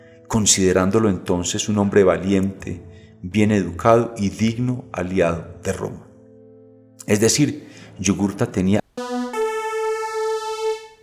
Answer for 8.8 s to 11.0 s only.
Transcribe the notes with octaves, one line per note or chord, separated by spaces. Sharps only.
B3
A4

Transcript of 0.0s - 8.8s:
considerándolo entonces un hombre valiente, bien educado y digno aliado de Roma. Es decir, Yugurta tenía